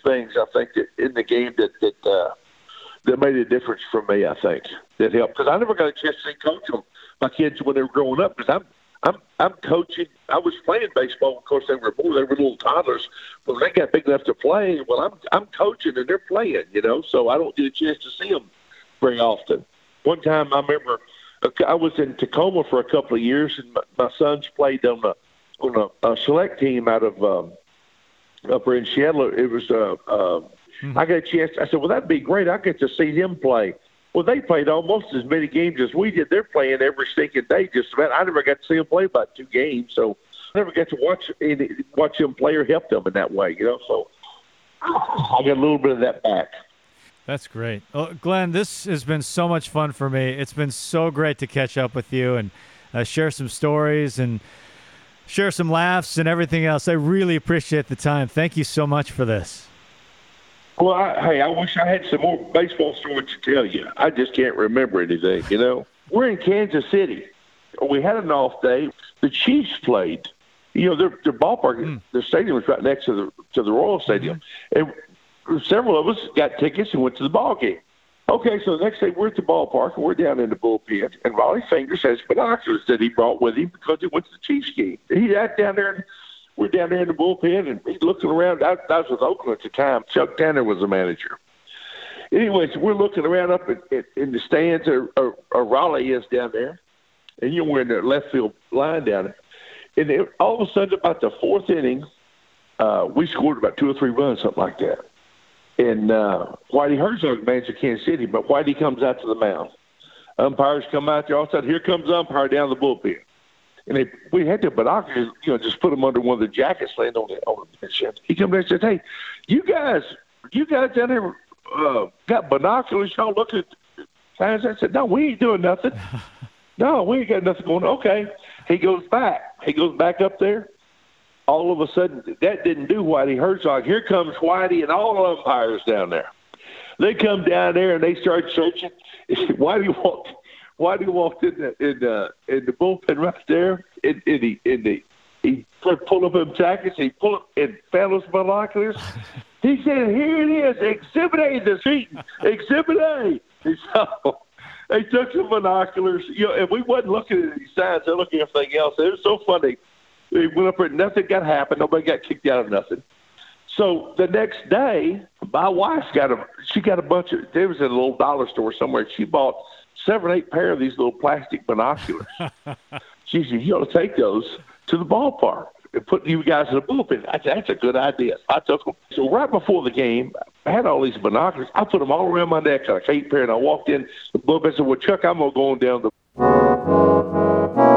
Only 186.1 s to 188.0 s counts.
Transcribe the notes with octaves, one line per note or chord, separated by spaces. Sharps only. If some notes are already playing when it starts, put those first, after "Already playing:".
D#2 C#3 G#3 B3 F#4
F#2 E3 G#3
F#2 E3 G#3
B2 A#3 C#4 E4